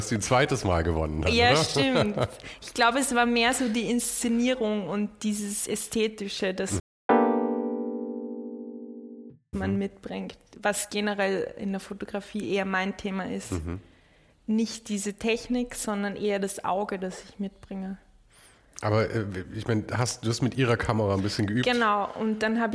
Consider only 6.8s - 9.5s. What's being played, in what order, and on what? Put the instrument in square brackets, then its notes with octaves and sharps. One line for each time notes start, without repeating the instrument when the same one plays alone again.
[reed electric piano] A#3 B3 D4 G4 A4 B4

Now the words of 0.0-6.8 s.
hast ein zweites Mal gewonnen hast. Ja, oder? stimmt. Ich glaube, es war mehr so die Inszenierung und dieses Ästhetische, das